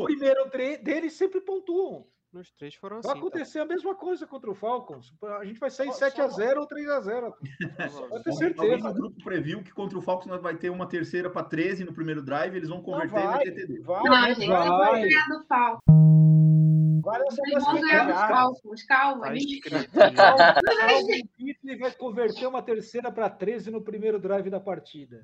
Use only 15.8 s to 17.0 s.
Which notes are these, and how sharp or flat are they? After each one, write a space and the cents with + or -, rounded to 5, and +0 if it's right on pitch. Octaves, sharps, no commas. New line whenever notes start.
D#3 +15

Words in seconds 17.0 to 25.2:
Vai nessa Eles vão ganhar dos classificação. Falcons. Calma, Tá gente. escrito. Ele vai converter uma terceira para 13 no primeiro drive da partida.